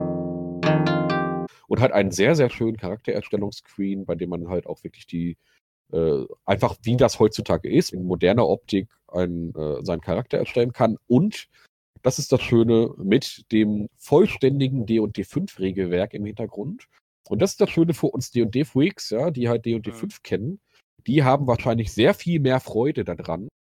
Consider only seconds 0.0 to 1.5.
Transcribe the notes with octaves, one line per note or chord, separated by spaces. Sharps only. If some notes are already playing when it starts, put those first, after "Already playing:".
Already playing: F2 D#3
F2 D#3
F4
G4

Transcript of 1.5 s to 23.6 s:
und hat einen sehr, sehr schönen Charaktererstellungsscreen, bei dem man halt auch wirklich die äh, einfach wie das heutzutage ist, in moderner Optik einen, äh, seinen Charakter erstellen kann und das ist das Schöne mit dem vollständigen D&D5-Regelwerk im Hintergrund. Und das ist das Schöne für uns D&D-Freaks, ja, die halt D&D5 kennen. Die haben wahrscheinlich sehr viel mehr Freude daran.